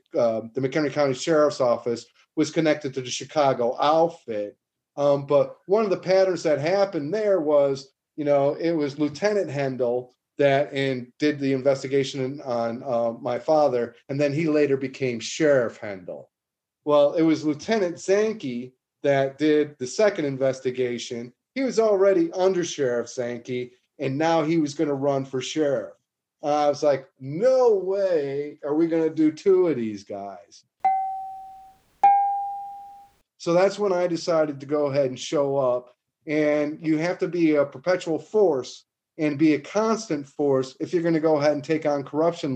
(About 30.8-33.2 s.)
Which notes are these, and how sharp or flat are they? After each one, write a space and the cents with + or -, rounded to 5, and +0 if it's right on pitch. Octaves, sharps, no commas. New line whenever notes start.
G5 -35
G5 +35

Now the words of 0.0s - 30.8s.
uh, the McHenry County Sheriff's Office was connected to the Chicago outfit. Um, but one of the patterns that happened there was, you know, it was Lieutenant Hendel that and did the investigation on uh, my father, and then he later became Sheriff Hendel. Well, it was Lieutenant Zinke that did the second investigation, he was already under Sheriff Zinke, and now he was going to run for sheriff. Uh, I was like, no way are we going to do two of these guys.